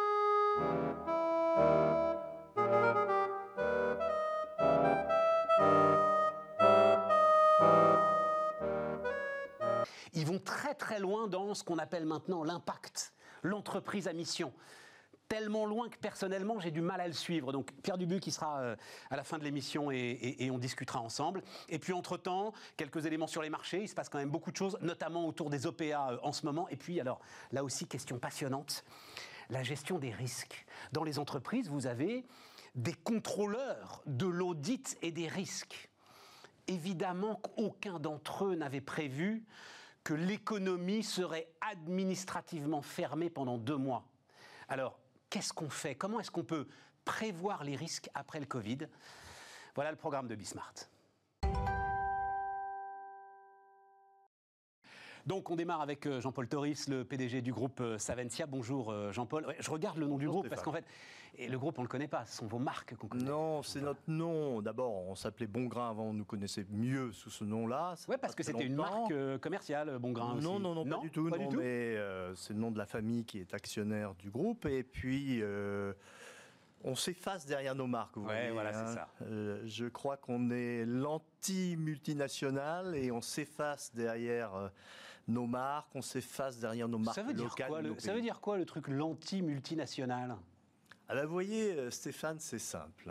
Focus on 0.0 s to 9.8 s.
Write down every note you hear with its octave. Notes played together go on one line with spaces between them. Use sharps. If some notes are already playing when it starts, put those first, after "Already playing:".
Already playing: G#4
D#2 C#3 E3 G3
E4
D#2 D#3 G3
A#2 G3 G#4
G#4
A#4
G#4
G4
D#2 D#3 G3 B4
E5
D#5
D#2 C#3 E3 G3 E5
G5
E5
E5
G2 D#3 G3 D#5
G#2 G3 E5
D#5
G#2 E3 G3
D#2 D#3 G3
B4
C#5
A#2 G3 D#5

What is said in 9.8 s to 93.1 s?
Ils vont très très loin dans ce qu'on appelle maintenant l'impact, l'entreprise à mission tellement loin que personnellement j'ai du mal à le suivre. Donc Pierre Dubuc qui sera euh, à la fin de l'émission et on discutera ensemble. Et puis entre-temps, quelques éléments sur les marchés. Il se passe quand même beaucoup de choses, notamment autour des OPA euh, en ce moment. Et puis alors là aussi, question passionnante, la gestion des risques. Dans les entreprises, vous avez des contrôleurs de l'audit et des risques. Évidemment qu'aucun d'entre eux n'avait prévu que l'économie serait administrativement fermée pendant deux mois. Alors, qu'est-ce qu'on fait? Comment est-ce qu'on peut prévoir les risques après le Covid? Voilà le programme de Bismart. Donc on démarre avec euh, Jean-Paul Toris, le PDG du groupe euh, Saventia. Bonjour euh, Jean-Paul. Ouais, je regarde le nom du groupe parce qu'en fait, et le groupe on le connaît pas, ce sont vos marques qu'on connaît. Non, c'est notre nom. D'abord, on s'appelait Bon Grain avant, on nous connaissait mieux sous ce nom-là. Fait parce que c'était une marque commerciale, Bon Grain aussi. Non, non, non, pas du tout. Pas non, du tout. mais euh, c'est le nom de la famille qui est actionnaire du groupe. Et puis, euh, on s'efface derrière nos marques. Vous Ouais, voyez, voilà, c'est hein. ça. Euh, je crois qu'on est l'anti-multinational et on s'efface derrière euh, nos marques, on s'efface derrière nos marques Ça veut dire quoi le, nos ça veut dire quoi le truc l'anti-multinational? Ah ben, vous voyez, euh, Stéphane, c'est simple.